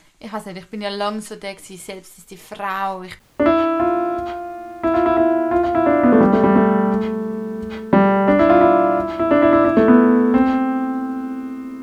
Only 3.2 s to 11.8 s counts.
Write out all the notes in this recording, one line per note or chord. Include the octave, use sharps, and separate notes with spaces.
D4
E4
F4
E4
F4
E4
E4
F4
F4
E4
D4
B3
A3
G3
A3
G3
A3
G3
D4
E4
F4
E4
E4
D4
E4
E4
E4
A3
B3
C4